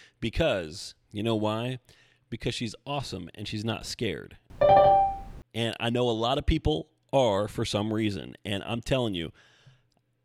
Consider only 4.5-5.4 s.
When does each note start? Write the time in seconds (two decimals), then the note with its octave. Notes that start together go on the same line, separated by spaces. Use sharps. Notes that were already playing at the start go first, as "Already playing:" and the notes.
4.61 D5
4.69 G5
4.76 D5
4.84 G5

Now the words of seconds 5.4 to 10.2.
And I know a lot of people are for some reason. And I'm telling you,